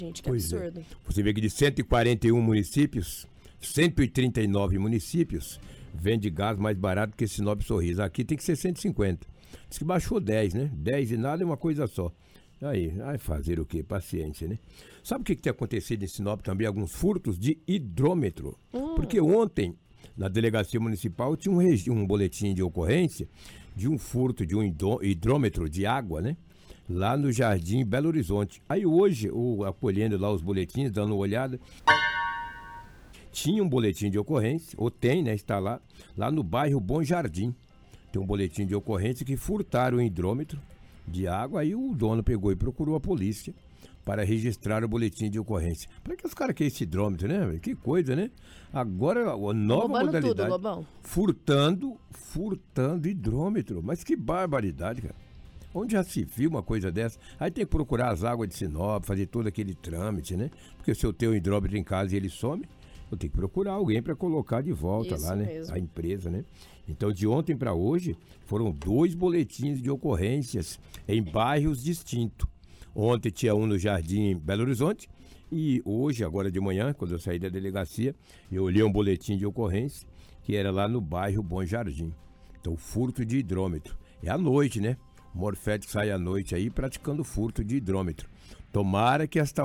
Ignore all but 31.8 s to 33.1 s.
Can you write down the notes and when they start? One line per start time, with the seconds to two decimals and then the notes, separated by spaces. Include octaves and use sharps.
31.87 A#5 C#6 F#6 G6 A6 C7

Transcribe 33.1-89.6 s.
tinha um boletim de ocorrência, ou tem, né, está lá, lá no bairro Bom Jardim. Tem um boletim de ocorrência que furtaram o hidrômetro de água, aí o dono pegou e procurou a polícia para registrar o boletim de ocorrência. Para que os caras querem esse hidrômetro, né? Que coisa, né? Agora, a nova roubando tudo, modalidade. Lobão. Furtando, furtando hidrômetro. Mas que barbaridade, cara. Onde já se viu uma coisa dessa? Aí tem que procurar as águas de Sinop, fazer todo aquele trâmite, né? Porque se eu tenho um hidrômetro em casa e ele some, eu tenho que procurar alguém para colocar de volta Isso lá, né? mesmo. A empresa, né? Então, de ontem para hoje, foram dois boletins de ocorrências em bairros distintos. Ontem tinha um no Jardim Belo Horizonte e hoje, agora de manhã, quando eu saí da delegacia, eu olhei um boletim de ocorrência que era lá no bairro Bom Jardim. Então, furto de hidrômetro. É à noite, né? Morfete sai à noite aí praticando furto de hidrômetro. Tomara que esta